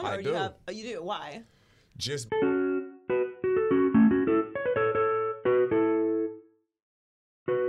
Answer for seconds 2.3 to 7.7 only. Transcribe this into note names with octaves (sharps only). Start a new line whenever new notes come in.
A4
C#4 F#4
F#4 B4
F#4
A4
C#4 F#4
A3 C#4
C#4 F#4
E4 A4
C#5
B4
A4 C#5
A4 C#5
F#4 B4
E4 A4
F#4 B4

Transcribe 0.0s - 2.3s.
or I you do. have oh, you do? Why? Just